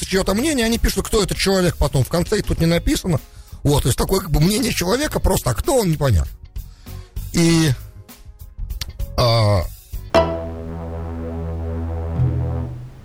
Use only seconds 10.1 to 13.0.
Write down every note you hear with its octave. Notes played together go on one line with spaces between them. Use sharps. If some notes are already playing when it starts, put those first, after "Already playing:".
E2 E4 E5 B5
B2 D#4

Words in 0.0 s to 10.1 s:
чье-то мнение, они пишут, кто этот человек потом в конце, и тут не написано. Вот, то есть такое как бы мнение человека просто, а кто он, непонятно. И а,